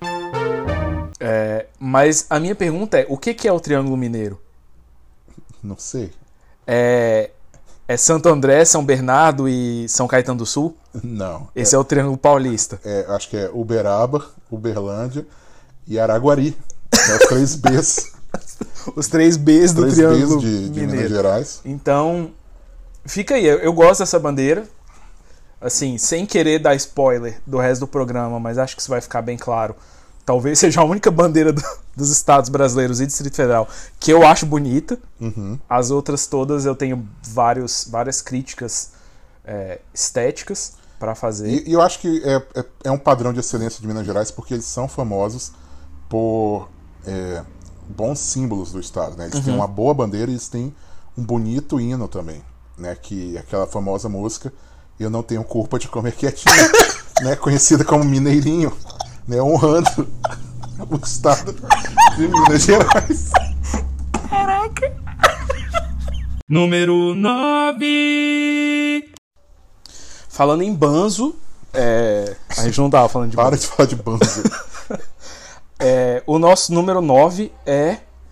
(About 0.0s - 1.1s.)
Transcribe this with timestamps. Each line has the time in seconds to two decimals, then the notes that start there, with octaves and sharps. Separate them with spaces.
0.02 F3 A5 A6
0.33 C3 A4 A#4
0.65 G#1 E2 D#4 D5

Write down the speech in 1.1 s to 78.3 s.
É, mas a minha pergunta é: o que, que é o Triângulo Mineiro? Não sei. É, é Santo André, São Bernardo e São Caetano do Sul? Não. Esse é, o Triângulo Paulista. É, acho que é Uberaba, Uberlândia e Araguari. É os três Bs. Os três Bs do três Triângulo Bs de, de Minas Mineiro. Gerais. Então, fica aí. Eu, eu gosto dessa bandeira. Assim, sem querer dar spoiler do resto do programa, mas acho que isso vai ficar bem claro. Talvez seja a única bandeira do- dos estados brasileiros e Distrito Federal que eu acho bonita. Uhum. As outras todas eu tenho vários, várias críticas é, estéticas para fazer. E, e eu acho que é, é, é um padrão de excelência de Minas Gerais porque eles são famosos por é, bons símbolos do estado. Né? Eles Uhum. têm uma boa bandeira e eles têm um bonito hino também. Né? Que é aquela famosa música Eu Não Tenho Culpa de Comer Quietinho, né? conhecida como Mineirinho, né? honrando o estado de Minas Gerais. Número 9. Falando em banzo, é, a gente não tava falando de Para banzo. de falar de banzo. É, o nosso número 9 é